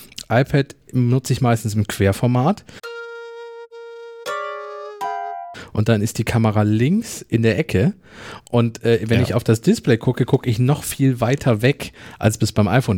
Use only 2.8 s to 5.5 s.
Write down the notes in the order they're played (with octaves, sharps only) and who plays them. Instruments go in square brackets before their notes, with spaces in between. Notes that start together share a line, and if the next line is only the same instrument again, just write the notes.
[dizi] A#4 [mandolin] F6
[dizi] A#4
[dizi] G#4 [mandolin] C#5 D5 [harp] F6 B6 D7
[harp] F5 B5 [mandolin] G5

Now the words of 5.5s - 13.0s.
und dann ist die Kamera links in der Ecke. Und äh, wenn Ja. ich auf das Display gucke, gucke ich noch viel weiter weg, als bis beim iPhone